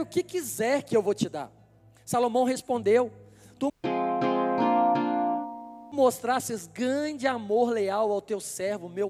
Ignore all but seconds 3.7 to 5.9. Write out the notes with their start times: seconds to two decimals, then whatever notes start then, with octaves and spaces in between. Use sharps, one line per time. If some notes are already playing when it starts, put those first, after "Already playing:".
3.84 F3 G#3 C4
4.21 F3 G#3 C4
4.58 A#3 D4 F4
4.95 A#3 D4 F4